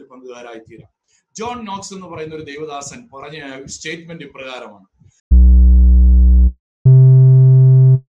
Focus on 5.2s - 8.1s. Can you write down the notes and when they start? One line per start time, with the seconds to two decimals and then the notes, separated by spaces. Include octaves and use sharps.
5.31 B1
6.85 C3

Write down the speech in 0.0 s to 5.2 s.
പങ്കുകാരായി തീരാം? ജോൺ നോക്സ് എന്ന് പറയുന്ന ഒരു ദേവദാസൻ പറഞ്ഞ സ്റ്റേറ്റ്മെന്റ് ഇപ്രകാരമാണ്